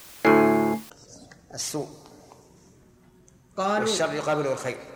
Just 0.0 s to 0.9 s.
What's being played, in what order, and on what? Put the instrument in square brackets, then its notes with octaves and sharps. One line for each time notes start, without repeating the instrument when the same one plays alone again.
[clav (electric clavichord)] D2 A2 [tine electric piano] A3 G#5 C7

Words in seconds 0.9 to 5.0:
السوء. قالوا والشر يقابله الخير.